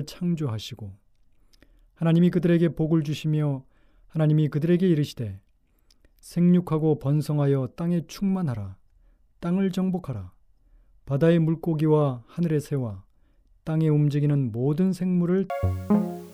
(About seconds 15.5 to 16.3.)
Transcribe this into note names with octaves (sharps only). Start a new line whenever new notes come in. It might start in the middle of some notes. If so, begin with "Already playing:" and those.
Already playing: C#5 F5
F#2
F3 G#3